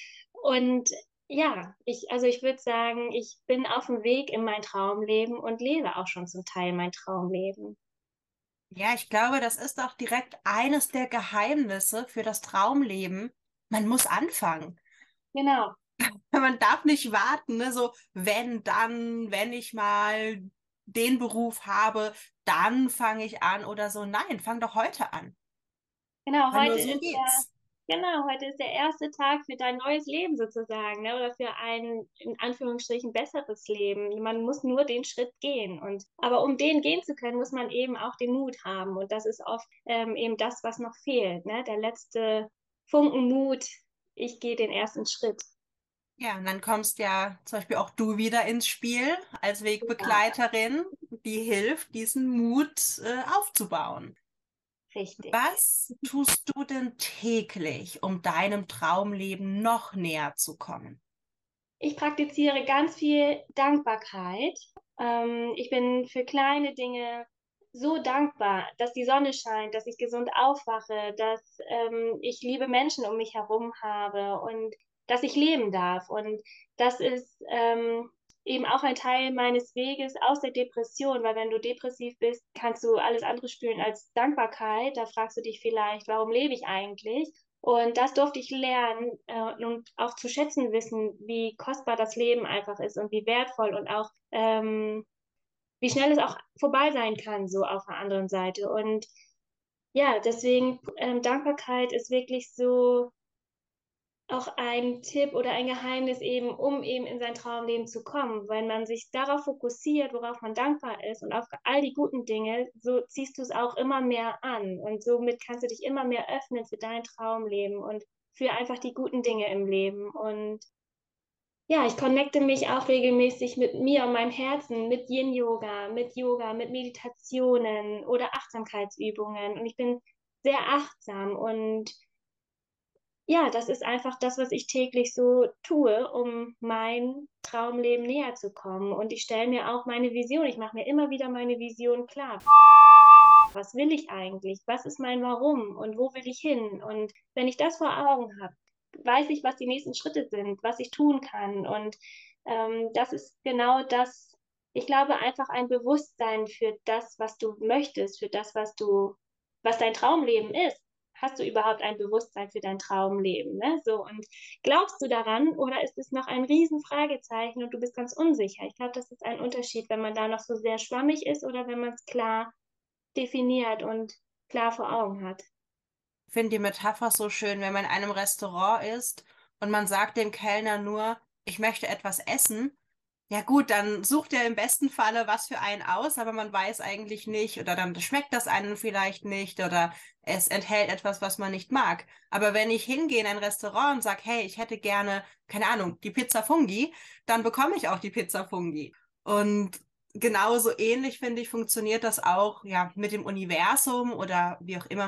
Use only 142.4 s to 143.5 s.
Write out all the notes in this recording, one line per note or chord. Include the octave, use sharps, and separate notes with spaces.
A5 C#6 D6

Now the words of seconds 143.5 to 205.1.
Was will ich eigentlich? Was ist mein Warum? Und wo will ich hin? Und wenn ich das vor Augen habe, weiß ich, was die nächsten Schritte sind, was ich tun kann. Und ähm, das ist genau das, ich glaube, einfach ein Bewusstsein für das, was du möchtest, für das, was du, was dein Traumleben ist hast du überhaupt ein Bewusstsein für dein Traumleben? Ne? So, und glaubst du daran oder ist es noch ein Riesenfragezeichen und du bist ganz unsicher? Ich glaube, das ist ein Unterschied, wenn man da noch so sehr schwammig ist oder wenn man es klar definiert und klar vor Augen hat. Ich finde die Metapher so schön, wenn man in einem Restaurant ist und man sagt dem Kellner nur, ich möchte etwas essen ja gut, dann sucht er im besten Falle was für einen aus, aber man weiß eigentlich nicht oder dann schmeckt das einen vielleicht nicht oder es enthält etwas, was man nicht mag. Aber wenn ich hingehe in ein Restaurant und sage, hey, ich hätte gerne, keine Ahnung, die Pizza Fungi, dann bekomme ich auch die Pizza Fungi. Und genauso ähnlich, finde ich, funktioniert das auch ja mit dem Universum oder wie auch immer